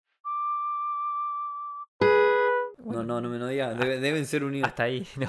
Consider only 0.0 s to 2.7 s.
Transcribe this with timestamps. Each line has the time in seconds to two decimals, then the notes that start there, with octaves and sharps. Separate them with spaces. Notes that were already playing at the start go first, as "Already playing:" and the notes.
0.24 D6
2.01 G#4 B4